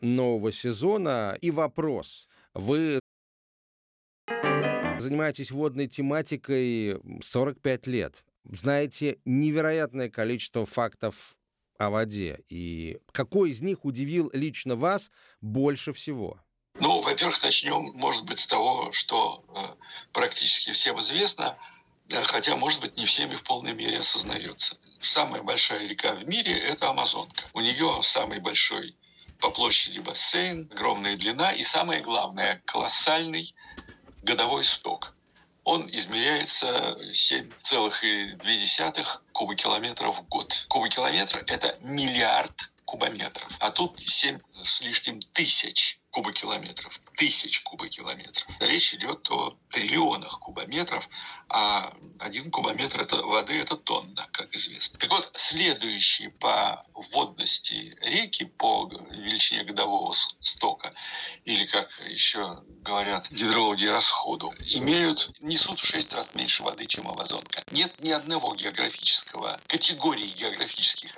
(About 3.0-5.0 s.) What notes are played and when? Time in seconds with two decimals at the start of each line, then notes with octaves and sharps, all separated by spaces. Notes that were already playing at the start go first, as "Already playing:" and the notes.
4.28 A#3 G#4
4.43 D3 G3 C4 C#4 G4
4.63 B3 D#5
4.83 E2 D4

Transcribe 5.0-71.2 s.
занимаетесь водной тематикой 45 лет. Знаете невероятное количество фактов о воде. И какой из них удивил лично вас больше всего? Ну, во-первых, начнем, может быть, с того, что э, практически всем известно, э, хотя, может быть, не всеми в полной мере осознается. Самая большая река в мире– это Амазонка. У нее самый большой по площади бассейн, огромная длина и, самое главное, колоссальный годовой сток. Он измеряется 7,2 кубокилометров в год. Кубокилометр– это миллиард кубометров, а тут 7 с лишним тысяч кубокилометров, тысяч кубокилометров. Речь идет о триллионах кубометров, а один кубометр это, воды– это тонна, как известно. Так вот, следующие по водности реки, по величине годового стока, или, как еще говорят гидрологи, расходу, имеют, несут в шесть раз меньше воды, чем Амазонка. Нет ни одного географического, категории географических